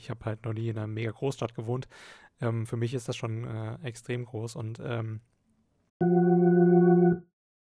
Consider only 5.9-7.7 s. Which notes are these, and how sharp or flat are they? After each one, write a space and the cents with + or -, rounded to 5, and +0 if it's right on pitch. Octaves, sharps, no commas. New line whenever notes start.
F3 +5 F#4 +0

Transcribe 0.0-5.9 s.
Ich habe halt noch nie in einer mega Großstadt gewohnt. Ähm, für mich ist das schon äh, extrem groß und ähm,